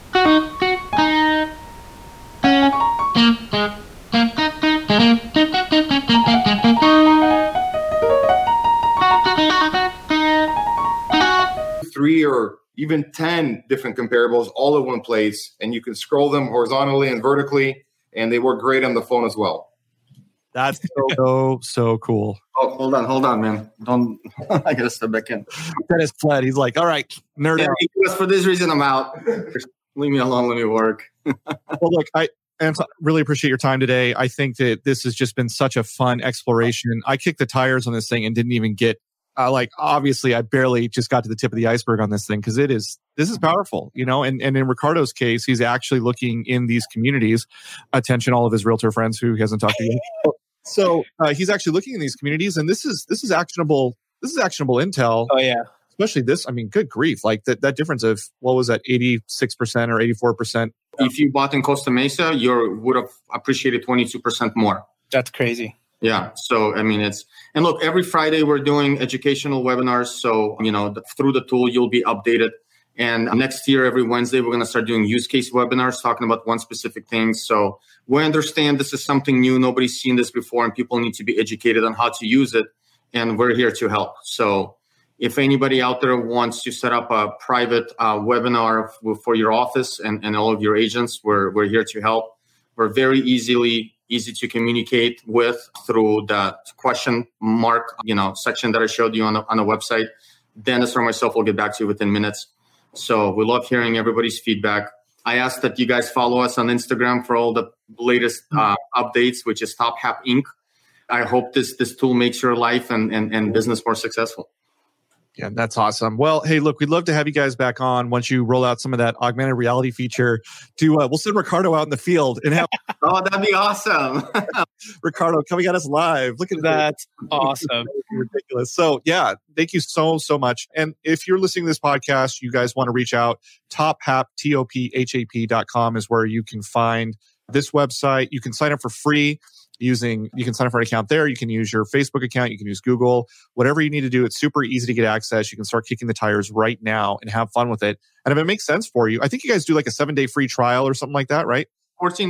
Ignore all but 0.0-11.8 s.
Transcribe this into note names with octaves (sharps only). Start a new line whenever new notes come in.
F#4
D#4 C#6
F#4
G#5
D#4 A#5
C#4 F#5
G#5
C#6
A#5
C#6
A#3
G#3
A#3
D#4
D#4
G#3
A#3
D#4
F#4
D#4
C#4
A#3
A#5
A#3 G#5
F#5
G#3
G#5
A#3
A#5
D#4 C#6
A#5
F#5
G#5
F#5
D#5
D#5
A#4
C#5
D#5
F#5
A#5
A#5
A#5
F#4 C#6
A#5
F#4
D#4
F#4
D#4
F#4
D#4
A#5
G#5
A#5
C#6
A#5
D#4 F#5
F#4 G#5
F#5
D#5